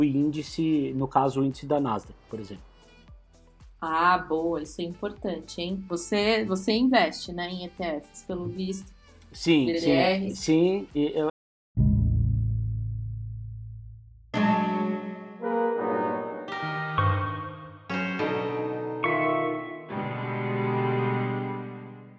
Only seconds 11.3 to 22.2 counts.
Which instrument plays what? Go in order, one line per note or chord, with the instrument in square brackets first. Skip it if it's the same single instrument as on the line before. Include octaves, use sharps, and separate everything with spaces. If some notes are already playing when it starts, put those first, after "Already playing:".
[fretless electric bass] A1 D#2 C#3 G#3
[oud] F#3 G#3 D4
[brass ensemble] A#3 G#4 A#4 B4
G2 A#2 F#3 B3 D#4
[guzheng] G4 A#4
[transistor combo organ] D#3
[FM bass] G2 [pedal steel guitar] C5 C#6
[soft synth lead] F#3 [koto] C#4 F#4 C5
[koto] B2 D3 D#5 [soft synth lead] D#4
[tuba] D#3 [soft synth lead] F4 [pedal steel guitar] E5 C#6
[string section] B2 D3 G3 G#3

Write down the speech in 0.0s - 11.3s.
índice, no caso o índice da Nasdaq, por exemplo. Ah, boa, isso é importante, hein? Você, você investe né, em ETFs, pelo visto. Sim, sim, sim. Eu,